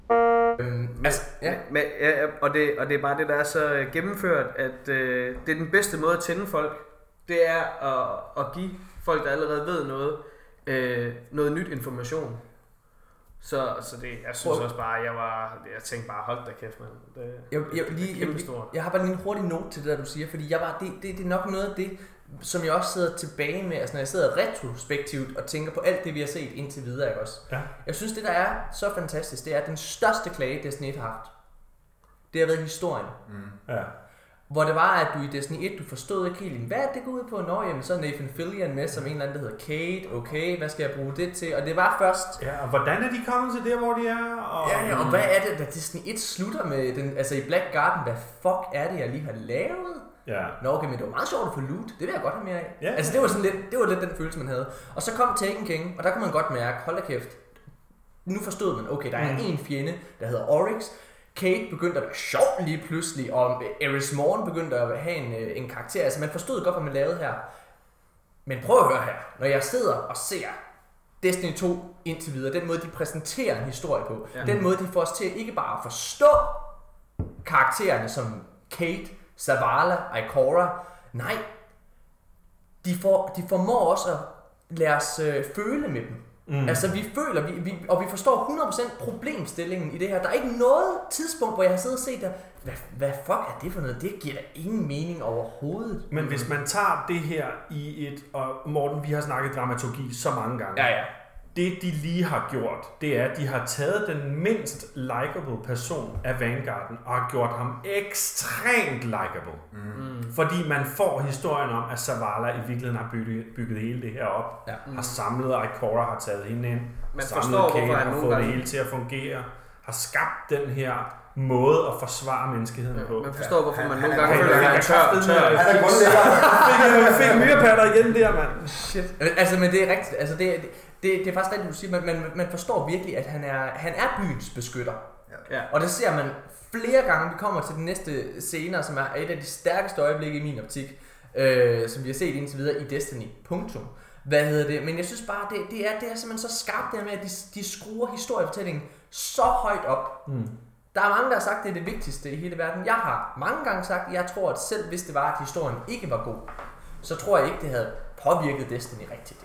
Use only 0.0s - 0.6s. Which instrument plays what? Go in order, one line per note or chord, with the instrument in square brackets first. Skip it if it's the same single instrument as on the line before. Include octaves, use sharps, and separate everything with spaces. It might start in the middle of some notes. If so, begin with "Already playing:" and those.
[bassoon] A#3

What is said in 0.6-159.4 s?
Øhm, altså, ja. Men, ja, og, det, og det er bare det, der er så gennemført, at øh, det er den bedste måde at tænde folk. Det er at, at give folk, der allerede ved noget, øh, noget nyt information. Så, så det, jeg synes også bare, jeg var, jeg tænkte bare, hold da kæft, mand. Det, Jeg, jeg, det lige, er jeg, kæmpestort. jeg har bare lige en hurtig note til det, der du siger, fordi jeg var, det, det, det er nok noget af det, som jeg også sidder tilbage med, altså når jeg sidder retrospektivt og tænker på alt det, vi har set indtil videre, ikke også? Ja. Jeg synes, det der er så fantastisk, det er, den største klage, Destiny 1 har haft, det har været historien. Mm. Ja. Hvor det var, at du i Destiny 1, du forstod ikke helt, hvad det, det går ud på? Nå, jamen, så er Nathan Fillion med som en eller anden, der hedder Kate. Okay, hvad skal jeg bruge det til? Og det var først... ja, og hvordan er de kommet til der, hvor de er? Og... Ja, ja, og hvad er det, da Destiny 1 slutter med den, altså i Black Garden, hvad fuck er det, jeg lige har lavet? Ja. Nå, okay, men det var meget sjovt at få loot. Det vil jeg godt have mere af. Ja. Altså, det var, sådan lidt, det var lidt den følelse, man havde. Og så kom Taken King, og der kunne man godt mærke, hold da kæft, nu forstod man, okay, der er Mm. en fjende, der hedder Oryx. Kate begyndte at være sjov lige pludselig, og Eris Morn begyndte at have en, øh, en karakter. Altså, man forstod godt, hvad man lavede her. Men prøv at høre her. Når jeg sidder og ser Destiny 2 indtil videre, den måde, de præsenterer en historie på, ja. den måde, de får os til ikke bare at forstå karaktererne som Kate, Zavala, Ikora. Nej, de, får, de formår også at lade os øh, føle med dem. Mm. Mm. Altså vi føler, vi, vi, og vi forstår 100% problemstillingen i det her. Der er ikke noget tidspunkt, hvor jeg har siddet og set der, hvad, hvad fuck er det for noget? Det giver da ingen mening overhovedet. Men hvis man tager det her i et, og Morten, vi har snakket dramaturgi så mange gange. Ja, ja. Det de lige har gjort, det er, at de har taget den mindst likable person af Vanguarden og har gjort ham ekstremt likable. Mm. Fordi man får historien om, at Zavala i virkeligheden har bygget, bygget hele det her op. Ja. Har samlet Ikora, har taget hende ind. Man samlet forstår, Kate, hvorfor han har fået det gange- hele til at fungere. Har skabt den her måde at forsvare menneskeheden på. Man forstår, hvorfor Han- man han nogle er- gange føler, er- at han er tør, tør. Han er grundlægger. fik, fik myrepatter igen der, mand. Shit. Altså, men det er rigtigt. Altså, det, det, det, det er faktisk rigtigt, du siger. Man, man, man forstår virkelig, at han er, han er byens beskytter. Ja. Og det ser man flere gange. Vi kommer til den næste scene, som er et af de stærkeste øjeblikke i min optik, øh, som vi har set indtil videre i Destiny. Punktum. Hvad hedder det? Men jeg synes bare, det, det, er, det er simpelthen så skarpt det her med, at de, de skruer historiefortællingen så højt op. Mm. Der er mange, der har sagt, at det er det vigtigste i hele verden. Jeg har mange gange sagt, at jeg tror, at selv hvis det var, at historien ikke var god, så tror jeg ikke, det havde påvirket Destiny rigtigt.